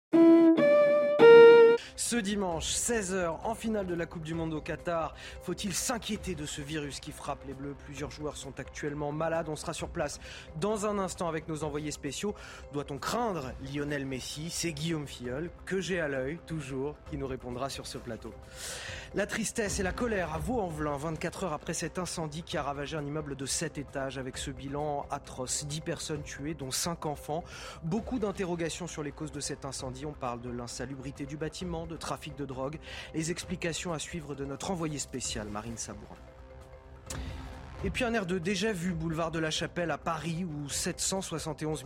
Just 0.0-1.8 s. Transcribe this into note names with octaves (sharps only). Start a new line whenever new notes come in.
E4
D5
A#4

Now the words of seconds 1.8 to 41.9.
ce dimanche, 16 heures, en finale de la Coupe du Monde au Qatar. Faut-il s'inquiéter de ce virus qui frappe les Bleus? Plusieurs joueurs sont actuellement malades. On sera sur place dans un instant avec nos envoyés spéciaux. Doit-on craindre Lionel Messi? C'est Guillaume Filleul, que j'ai à l'œil, toujours, qui nous répondra sur ce plateau. La tristesse et la colère à Vaux-en-Velin, 24 heures après cet incendie qui a ravagé un immeuble de 7 étages avec ce bilan atroce. 10 personnes tuées, dont 5 enfants. Beaucoup d'interrogations sur les causes de cet incendie. On parle de l'insalubrité du bâtiment, de trafic de drogue. Les explications à suivre de notre envoyé spécial, Marine Sabourin. Et puis un air de déjà vu, boulevard de la Chapelle à Paris, où 771